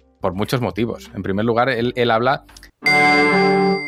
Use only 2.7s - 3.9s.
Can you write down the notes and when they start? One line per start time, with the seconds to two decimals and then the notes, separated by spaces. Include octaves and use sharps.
2.86 G#2 D3 F#3 F#5 C7
3.32 F#3 G4